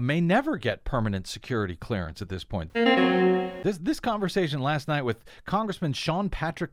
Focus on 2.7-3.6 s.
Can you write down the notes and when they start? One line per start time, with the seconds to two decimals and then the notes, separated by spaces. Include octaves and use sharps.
2.75 A#3
2.86 C4
2.97 F#3